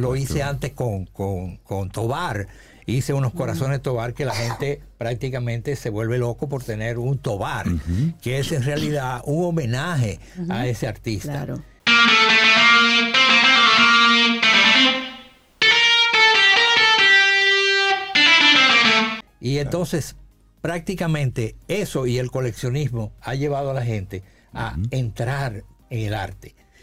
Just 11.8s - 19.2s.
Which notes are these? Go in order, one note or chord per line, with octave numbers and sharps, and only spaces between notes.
A#3
A3
A3
A3
A#3
C4
A#3
C4
A#3
A3
A#3
A3
G3
A3
C4
A4
A#4
A4
G4
A#4
A4
G4
D4
E4
D4
C4
A#3
A3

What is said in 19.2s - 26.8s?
Y entonces prácticamente eso y el coleccionismo ha llevado a la gente a entrar en el arte.